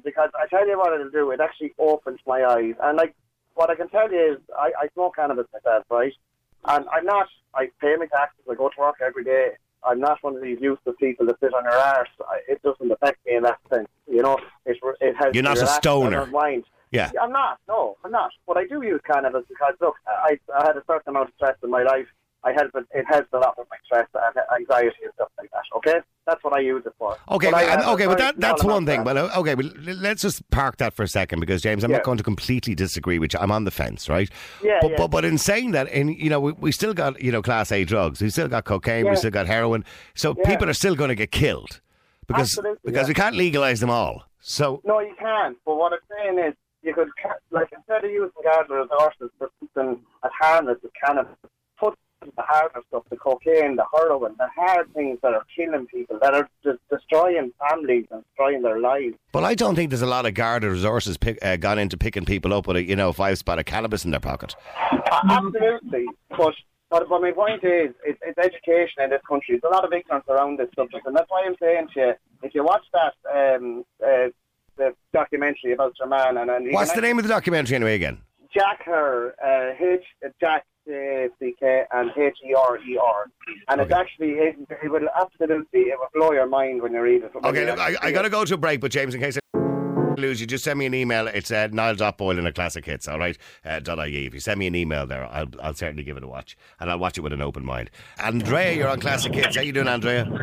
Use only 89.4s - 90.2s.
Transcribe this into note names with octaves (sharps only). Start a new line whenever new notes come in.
C#3 F3 A3 C#4
D3 F3 G#3 B3